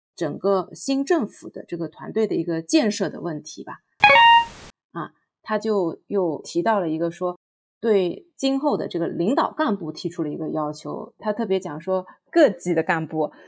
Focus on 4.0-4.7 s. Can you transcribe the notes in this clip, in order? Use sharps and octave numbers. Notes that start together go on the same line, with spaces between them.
G#5
C#5
A#5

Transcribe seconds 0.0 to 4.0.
整个新政府的这个团队的一个建设的问题吧，